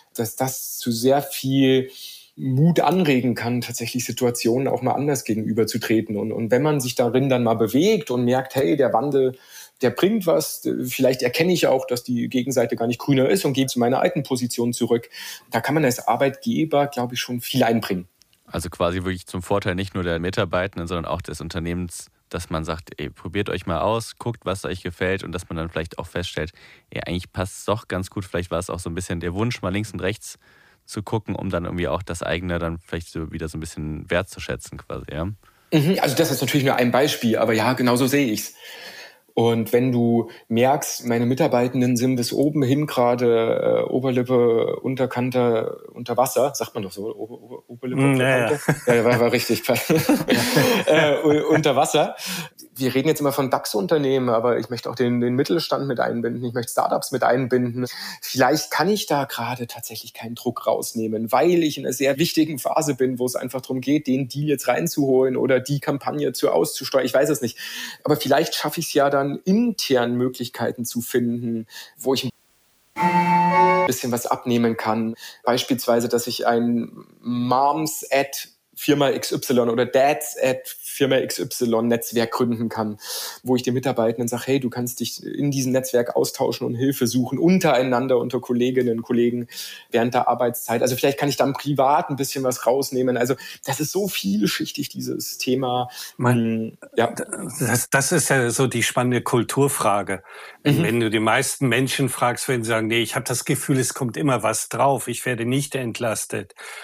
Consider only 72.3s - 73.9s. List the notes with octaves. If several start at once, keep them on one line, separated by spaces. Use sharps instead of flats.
F3 A5
F#4 C#5